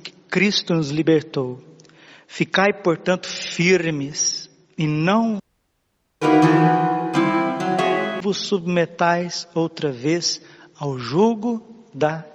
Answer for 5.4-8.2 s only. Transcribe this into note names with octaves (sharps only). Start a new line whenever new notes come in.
A#3 D#4 E4 F#4 A#4 B4
E3 F3 F#4
G3 C4 E4
F#3
G#3 F#4 G#4 C#5 E5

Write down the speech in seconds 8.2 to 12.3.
vos submetais outra vez ao jugo da